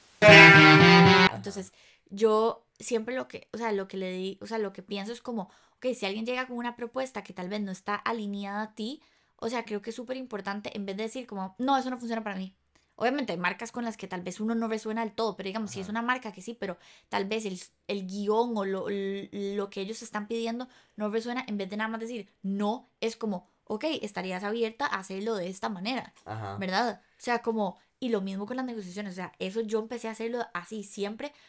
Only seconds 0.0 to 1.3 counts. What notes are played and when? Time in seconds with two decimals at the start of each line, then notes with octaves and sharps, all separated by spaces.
0.22 G#3
0.28 E3 G3
0.55 D#3
0.80 F3
1.06 F#3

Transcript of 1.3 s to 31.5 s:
Ajá. Entonces, yo siempre lo que, o sea, lo que le di, o sea, lo que pienso es como, ok, si alguien llega con una propuesta que tal vez no está alineada a ti, o sea, creo que es súper importante, en vez de decir como, no, eso no funciona para mí. Obviamente hay marcas con las que tal vez uno no resuena del todo, pero digamos, si es una marca que sí, pero tal vez el, el guion o lo, lo que ellos están pidiendo no resuena, en vez de nada más decir no, es como, ok, estarías abierta a hacerlo de esta manera, ajá. ¿verdad? O sea, como, y lo mismo con las negociaciones, o sea, eso yo empecé a hacerlo así siempre,